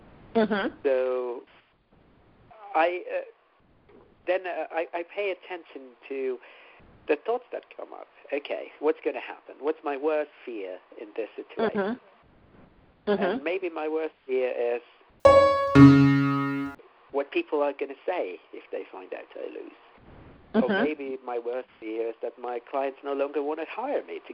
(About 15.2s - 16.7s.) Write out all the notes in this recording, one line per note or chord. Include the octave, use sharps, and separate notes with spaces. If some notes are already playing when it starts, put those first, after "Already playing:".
C#5
C#3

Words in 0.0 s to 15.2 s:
Mm-hmm. So I uh, then uh, I, I pay attention to the thoughts that come up. Okay, what's going to happen? What's my worst fear in this situation? Mm-hmm. And Mm-hmm. maybe my worst fear is